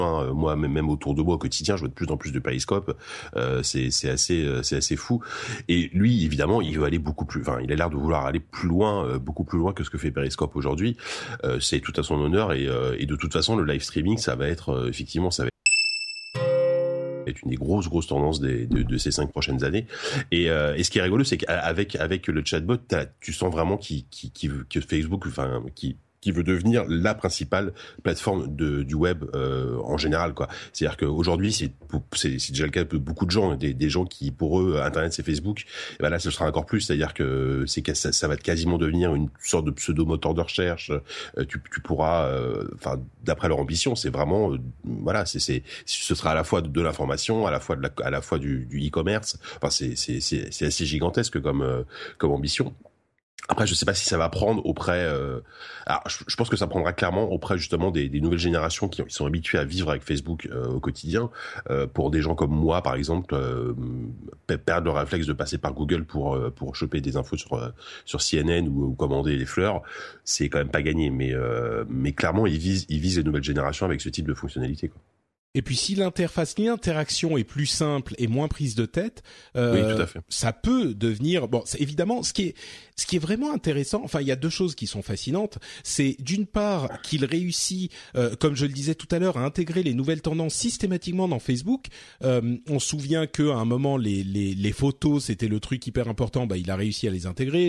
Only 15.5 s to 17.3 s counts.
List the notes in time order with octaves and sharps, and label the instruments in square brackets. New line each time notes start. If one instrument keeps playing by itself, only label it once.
[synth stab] E7
[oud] C#3 F3